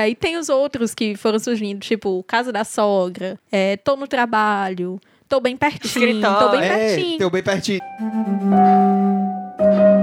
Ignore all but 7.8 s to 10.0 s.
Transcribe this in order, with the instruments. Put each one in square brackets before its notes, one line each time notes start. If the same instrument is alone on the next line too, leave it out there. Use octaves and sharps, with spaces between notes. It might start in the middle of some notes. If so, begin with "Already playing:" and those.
Already playing: [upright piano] G5
[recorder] A3
A3
G3
G3
[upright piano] F#5
[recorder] G3 [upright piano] D#5
[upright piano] D#5